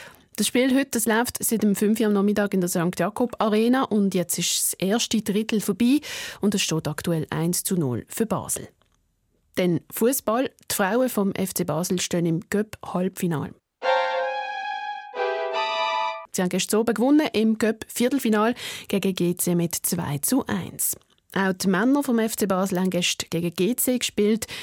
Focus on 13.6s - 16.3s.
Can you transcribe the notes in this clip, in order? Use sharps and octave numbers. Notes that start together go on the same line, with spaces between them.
C5 C#5 F5 G5 A5 A#5
G5 G#5
G4 G#4 B4 E5 G5
E5 A5 B5 D6 D#6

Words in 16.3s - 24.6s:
Sie haben gestern oben gewonnen im Göpp Viertelfinal gegen GC mit 2 zu 1. Auch die Männer vom FC Basel haben gestern gegen GC gespielt,